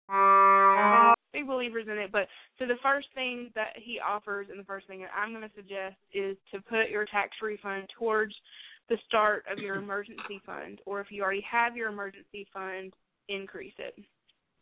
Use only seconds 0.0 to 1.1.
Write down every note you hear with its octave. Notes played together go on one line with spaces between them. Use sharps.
G3
G#3
A#3